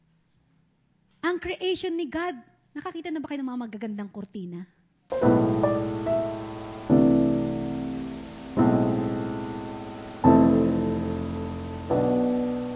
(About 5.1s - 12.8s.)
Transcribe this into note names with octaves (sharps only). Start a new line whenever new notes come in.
C5
B1 A2 G#3 B4
D5
E5
C2 C3 E3 A3 D4
B1 A2 G#3 C4
F1 F2 E3 A3 C4 A5
B1 B2 B3 D4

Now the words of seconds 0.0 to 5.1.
Ang creation ni God Nakakita na ba kayo ng mga magagandang kurtina?